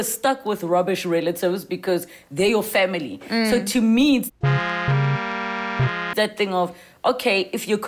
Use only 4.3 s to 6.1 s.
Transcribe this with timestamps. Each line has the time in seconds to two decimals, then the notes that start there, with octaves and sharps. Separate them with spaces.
4.43 C#3 F3 G#3
4.88 C#3 G3 A#3
5.79 C3 F3 G#3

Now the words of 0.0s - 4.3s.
stuck with rubbish relatives because they're your family. So mm. to me, it's